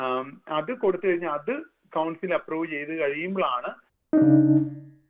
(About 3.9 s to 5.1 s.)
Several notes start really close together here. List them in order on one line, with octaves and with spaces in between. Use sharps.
D#4 D4 C#3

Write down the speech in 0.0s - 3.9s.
അത് കൊടുത്തു കഴിഞ്ഞാൽ അത് കൗൺസിൽ അപ്രൂവ് ചെയ്ത് കഴിയുമ്പോഴാണ്